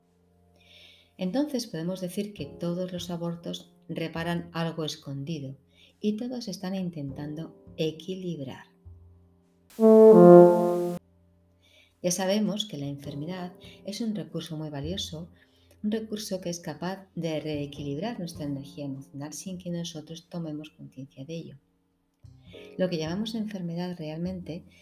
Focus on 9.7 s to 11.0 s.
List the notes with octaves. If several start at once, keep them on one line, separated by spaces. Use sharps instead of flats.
A3
F3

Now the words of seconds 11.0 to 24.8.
Ya sabemos que la enfermedad es un recurso muy valioso, un recurso que es capaz de reequilibrar nuestra energía emocional sin que nosotros tomemos conciencia de ello. Lo que llamamos enfermedad realmente